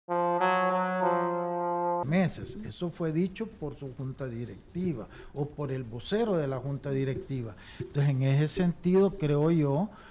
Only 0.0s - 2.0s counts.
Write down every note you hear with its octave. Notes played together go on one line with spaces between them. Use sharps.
F3
F#3
F#3
F3